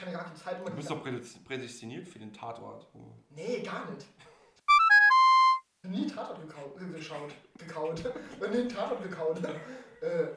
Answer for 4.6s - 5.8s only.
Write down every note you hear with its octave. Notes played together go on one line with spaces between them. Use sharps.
D6
E6
G#5
G#5
C6